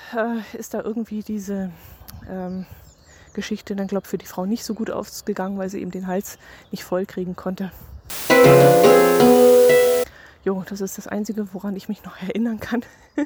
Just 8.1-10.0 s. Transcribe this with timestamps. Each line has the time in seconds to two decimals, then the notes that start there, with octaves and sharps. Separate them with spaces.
8.30 C4 E4 B4 C5
8.44 C#3 F3
8.60 D4
8.83 C4 G#4 A4 C#5
9.20 B3
9.69 E5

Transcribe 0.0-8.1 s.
äh, ist da irgendwie diese ähm, Geschichte dann, glaube ich, für die Frau nicht so gut ausgegangen, weil sie eben den Hals nicht voll kriegen konnte.